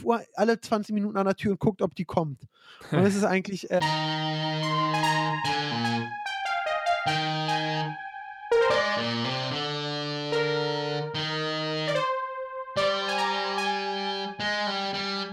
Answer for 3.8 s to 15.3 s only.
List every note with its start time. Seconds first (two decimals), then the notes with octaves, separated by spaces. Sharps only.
3.81 D#3 A#5
4.63 C6
4.94 G#5
5.03 A#5
5.44 D3 G#5
5.71 A#2
5.84 G#5
6.26 G5
6.45 F5
6.66 D#5
6.86 F5
7.06 D#3 G5
7.48 G#5
8.52 A#4
8.61 C5
8.70 G#3 D5
8.97 A#2
9.24 C3
9.51 D3
10.32 A#4
11.15 D#3
11.88 D5
11.95 C5
12.77 G3 D5
13.08 G#5
13.18 A#5
13.58 G#5
14.40 G#3
14.67 G3
14.94 G3